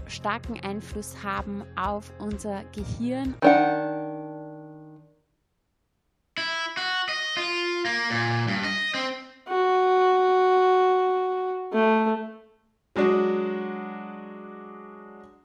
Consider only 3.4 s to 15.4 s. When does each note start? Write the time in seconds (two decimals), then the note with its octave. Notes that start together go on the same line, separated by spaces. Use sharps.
3.42 D#3 D4 F#5
6.38 E4
6.77 F#4
7.09 D#5
7.37 F4
7.85 A#3
8.10 A#2
8.48 G2
8.64 D#5
8.95 C4
9.49 F#4
11.73 A3
12.96 F#3 G#3 D4 F#4